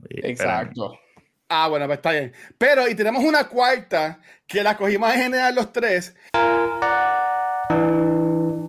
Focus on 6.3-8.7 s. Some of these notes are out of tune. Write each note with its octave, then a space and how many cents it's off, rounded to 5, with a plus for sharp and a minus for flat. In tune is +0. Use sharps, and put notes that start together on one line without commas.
F4 -35 A#4 +0 G#5 -5
D5 +0 F#5 +0 A#5 +0
E3 +0 D4 +45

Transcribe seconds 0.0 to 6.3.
Exacto. Ah, bueno, pues está bien. Pero, y tenemos una cuarta, que la cogimos en general los tres,